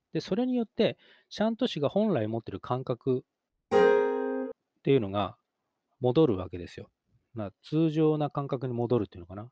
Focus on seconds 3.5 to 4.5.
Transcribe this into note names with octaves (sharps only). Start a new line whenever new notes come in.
C4 G#4 A#4 C5 G5